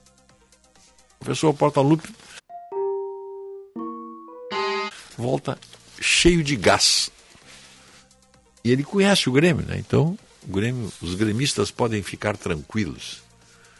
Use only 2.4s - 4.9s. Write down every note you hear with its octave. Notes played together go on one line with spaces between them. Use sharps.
F5
G4 A#5
A#3 E4 C#6
B4
G#3 G4 G#4 A5 C6 C7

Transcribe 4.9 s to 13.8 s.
volta cheio de gás. E ele conhece o Grêmio, né? Então, Grêmio, os gremistas podem ficar tranquilos.